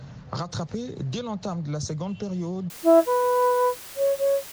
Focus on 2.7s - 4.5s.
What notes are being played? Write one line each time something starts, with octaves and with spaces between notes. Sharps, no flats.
E4
B4
C#5
C#5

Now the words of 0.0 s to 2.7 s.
rattrapé dès l'entame de la seconde période.